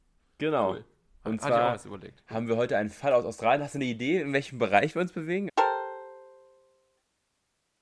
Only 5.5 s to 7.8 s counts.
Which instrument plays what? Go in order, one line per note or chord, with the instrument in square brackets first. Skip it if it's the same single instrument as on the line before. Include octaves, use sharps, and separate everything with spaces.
[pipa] G4 A4 A#4 C5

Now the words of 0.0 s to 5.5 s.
Genau. Cool. Und zwar haben wir heute einen Fall aus Australien. Hast du eine Idee, in welchem Bereich wir uns bewegen?